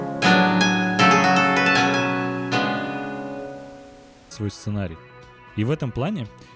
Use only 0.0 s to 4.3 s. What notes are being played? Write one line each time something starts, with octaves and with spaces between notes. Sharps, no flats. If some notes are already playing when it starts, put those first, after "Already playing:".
Already playing: C#3 F3 G#3 C#4
A2 F#3 B3 D4 G#5
G#5
C#3 F#3 A3 A4
G#4
F#4
A4
B4
A5
B2 F#3 C#4 G#5
G#5
C#3 G#3 B3 D4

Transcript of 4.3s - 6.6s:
свой сценарий. И в этом плане